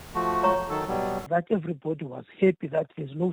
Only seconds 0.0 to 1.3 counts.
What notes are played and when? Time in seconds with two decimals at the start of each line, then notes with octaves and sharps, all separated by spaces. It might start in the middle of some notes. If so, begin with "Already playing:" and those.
0.15 F3 A3 F#4
0.43 C#5 A#5 C#6
0.70 D#3 F#3 A4
0.88 B2 F#3 G3